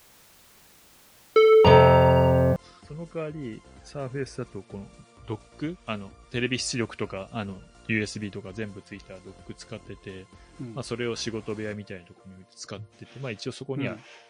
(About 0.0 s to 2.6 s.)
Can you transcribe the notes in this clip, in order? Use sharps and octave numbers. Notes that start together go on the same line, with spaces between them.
A4
F2 C3 A#5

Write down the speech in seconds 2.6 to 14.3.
その代わり、サーフェイスだと、この ドック、あの、テレビ出力とか、あの、USB とか全部ついたドック使ってて、うんまあ、それを仕事部屋みたいなところに置いて使ってて、まあ、一応そこにはうん